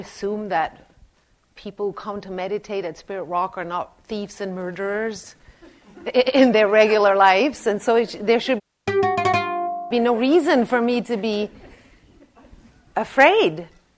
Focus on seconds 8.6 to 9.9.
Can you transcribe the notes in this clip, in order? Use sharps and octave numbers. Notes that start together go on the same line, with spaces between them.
G4
F#4
F4
F#4
F4